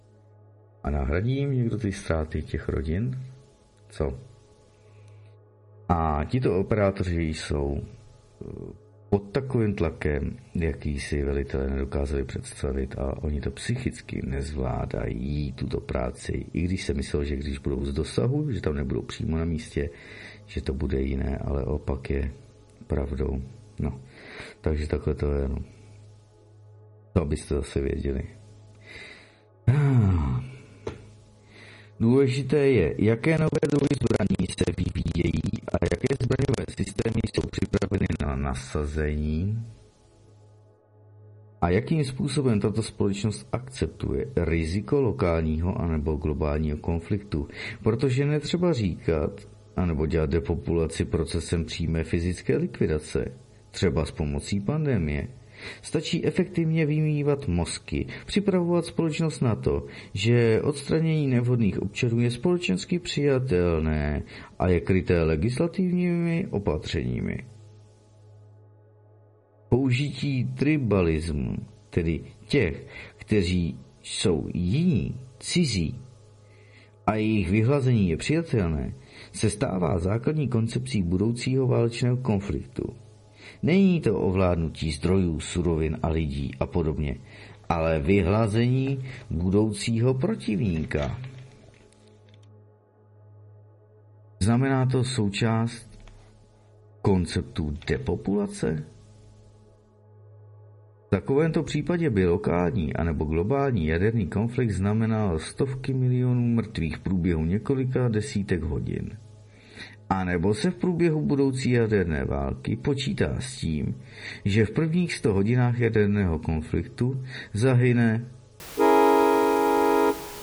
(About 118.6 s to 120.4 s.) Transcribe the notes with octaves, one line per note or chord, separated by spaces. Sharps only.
C#4 E4 G#4 A#4